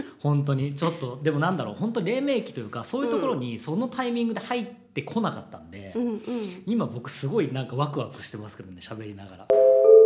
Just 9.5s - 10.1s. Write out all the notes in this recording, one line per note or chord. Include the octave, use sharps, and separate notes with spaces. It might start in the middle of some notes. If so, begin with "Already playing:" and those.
Already playing: G#4 C5 E5
A4